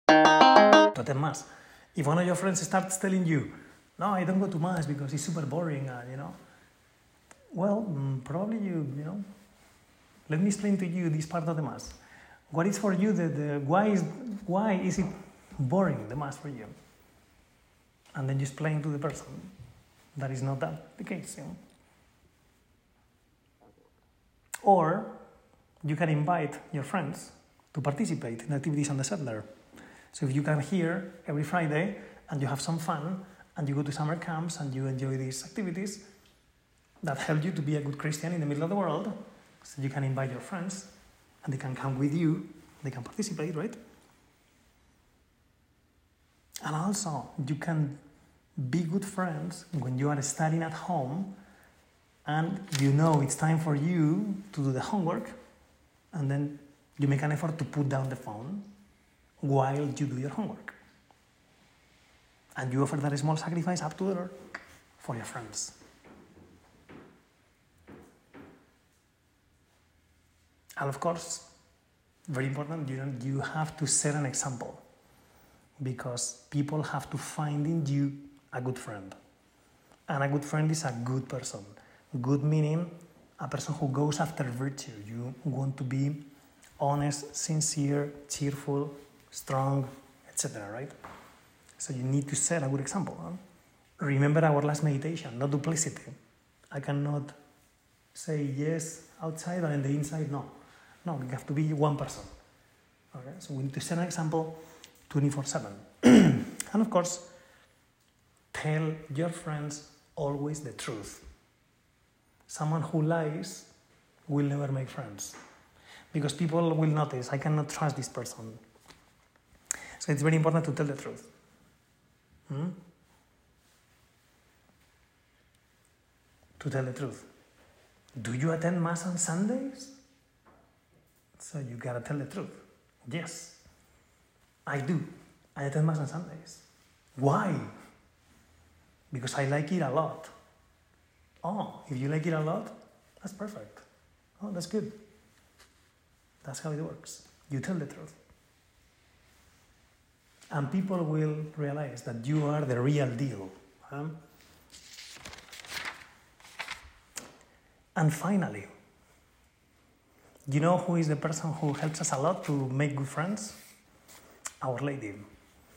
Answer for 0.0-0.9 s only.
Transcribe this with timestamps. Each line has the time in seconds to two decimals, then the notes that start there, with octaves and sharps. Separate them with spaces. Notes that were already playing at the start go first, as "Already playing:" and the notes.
0.09 D#3
0.25 D#4
0.41 C4
0.56 G#3
0.73 D#4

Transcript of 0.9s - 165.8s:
to attend Mass. If one of your friends starts telling you, no, I don't go to Mass because it's super boring, and, you know, well, mm, probably you, you know, let me explain to you this part of the Mass. What is for you the, the why is why is it boring the Mass for you? And then you explain to the person that is not that the case. You know? Or you can invite your friends to participate in activities on the settler. So if you come here every Friday and you have some fun and you go to summer camps and you enjoy these activities that help you to be a good Christian in the middle of the world, so you can invite your friends and they can come with you, they can participate, right? And also, you can be good friends when you are studying at home and you know it's time for you to do the homework, and then you make an effort to put down the phone while you do your homework. And you offer that small sacrifice up to the Lord for your friends. And of course, very important, you, you have to set an example because people have to find in you a good friend. And a good friend is a good person. Good meaning a person who goes after virtue. You want to be honest, sincere, cheerful, strong, etc. Right? So you need to set a good example. Huh? Remember our last meditation, not duplicity. I cannot say yes outside and the inside no. No, we have to be one person. Okay? So we need to set an example 24 7. and of course, tell your friends always the truth. Someone who lies will never make friends because people will notice I cannot trust this person. So it's very important to tell the truth. Hmm? To tell the truth. Do you attend Mass on Sundays? So you gotta tell the truth. Yes, I do. I attend Mass on Sundays. Why? Because I like it a lot. Oh, if you like it a lot, that's perfect. Oh, that's good. That's how it works. You tell the truth. And people will realize that you are the real deal. Huh? And finally, you know who is the person who helps us a lot to make good friends? Our Lady.